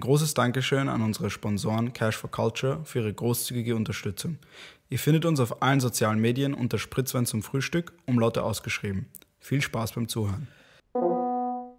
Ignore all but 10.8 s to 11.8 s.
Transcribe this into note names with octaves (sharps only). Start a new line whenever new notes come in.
B3
F3
B3